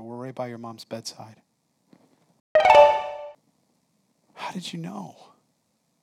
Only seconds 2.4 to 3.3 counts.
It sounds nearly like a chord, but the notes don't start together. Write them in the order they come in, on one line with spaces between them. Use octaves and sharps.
D#5 G5 F#5 A5 D5